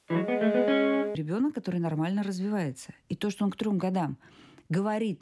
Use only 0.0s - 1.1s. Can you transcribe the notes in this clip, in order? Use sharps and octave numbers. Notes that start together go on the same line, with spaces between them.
E3
F#3 G#3
B3
A3
B3
C#4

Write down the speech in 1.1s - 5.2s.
ребенок, который нормально развивается. И то, что он к трем годам говорит,